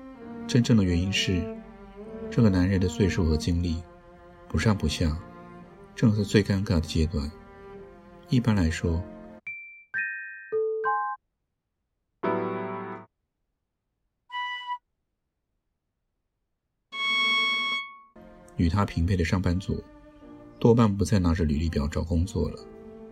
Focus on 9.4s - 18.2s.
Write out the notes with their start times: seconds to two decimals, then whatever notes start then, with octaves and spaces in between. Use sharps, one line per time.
9.47 D7
9.94 G6 A6 A#6 D#7
10.52 A4
10.84 G#5 C6 G6
12.23 A2 F#3 G3 B3 E4
14.31 B5
16.96 C#6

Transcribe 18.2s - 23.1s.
与他平配的上班族，多半不再拿着履历表找工作了，